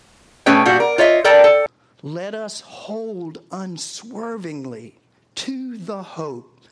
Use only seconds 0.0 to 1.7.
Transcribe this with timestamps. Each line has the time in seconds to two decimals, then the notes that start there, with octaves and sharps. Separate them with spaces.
0.46 B2 A3 C#4 G#4 B4 G5
0.66 A#2 G3 F#4
0.80 A#4
0.98 F4 C#5 D#5 E5
1.24 A4 A#4 D5 G5 A5 A#5
1.44 A4